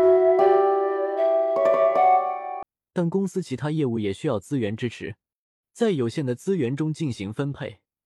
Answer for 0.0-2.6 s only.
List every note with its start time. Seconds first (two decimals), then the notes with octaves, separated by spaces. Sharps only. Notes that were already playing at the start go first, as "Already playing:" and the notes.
Already playing: E4 F#4 E5
0.39 G4 D5
1.17 E5
1.56 C#5
1.65 D5
1.74 C#5
1.95 D5 F#5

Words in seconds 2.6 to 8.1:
但公司其他业务也需要资源支持，在有限的资源中进行分配，